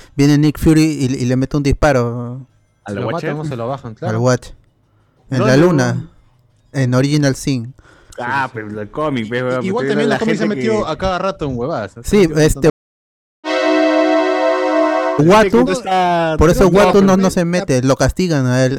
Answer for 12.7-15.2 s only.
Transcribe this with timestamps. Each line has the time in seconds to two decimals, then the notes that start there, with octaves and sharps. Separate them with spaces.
13.44 D#4 F#4 C5 E5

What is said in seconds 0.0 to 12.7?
viene Nick Fury y, y le mete un disparo ¿Al Se lo Watcher? matan se lo bajan, al. Watch. En No, la no. luna, en Original Sin. Ah, pero el cómic, pues, weón, Igual también la se gente metido que- a cada rato en huevadas. Se Sí, este.